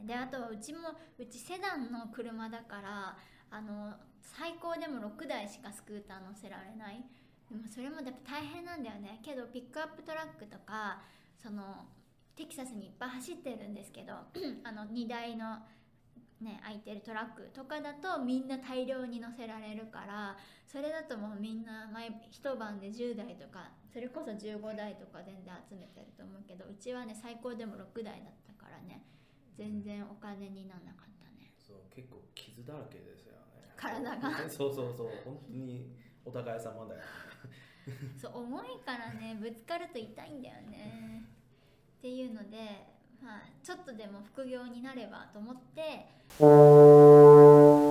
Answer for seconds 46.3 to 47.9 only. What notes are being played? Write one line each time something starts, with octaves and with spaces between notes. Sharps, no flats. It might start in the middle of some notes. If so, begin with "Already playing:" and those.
D3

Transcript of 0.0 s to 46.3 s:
であとはうちもうちセダンの車だから あの最高でも6台しかスクーター乗せられない。でもそれもやっぱ大変なんだよね。けどピックアップトラックとかそのテキサスにいっぱい走ってるんですけどあの荷台の ね、空いてるトラックとかだとみんな大量に乗せられるからそれだともうみんな毎一晩で10台とかそれこそ15台とか全然集めてると思うけどうちはね最高でも6台だったからね 全然お金にならなかったね。そう結構傷だらけですよね。体が。そうそうそう本当にお互い様だよ。ねそう重いからねぶつかると痛いんだよね。っていうのでまあちょっとでも副業になればと思って